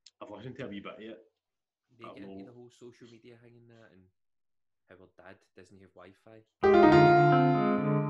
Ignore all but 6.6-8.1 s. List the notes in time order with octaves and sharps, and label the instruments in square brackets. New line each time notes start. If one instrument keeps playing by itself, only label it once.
[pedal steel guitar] G#3 [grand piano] G4
[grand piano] F4
[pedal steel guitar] D3 [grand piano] D#4
[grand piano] F4
[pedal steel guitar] D3
C4
G#3
D3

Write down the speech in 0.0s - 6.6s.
I've listened to a wee bit it. They get into the whole social media thing and that, and how her dad doesn't have Wi-Fi,